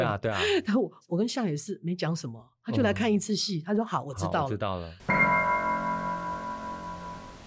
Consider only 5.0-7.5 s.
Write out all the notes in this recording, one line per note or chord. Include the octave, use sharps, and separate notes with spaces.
F1 C7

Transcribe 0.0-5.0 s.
对啊，对啊。然后我跟向也是没讲什么，他就来看一次戏，他说好，我知道了，知道了。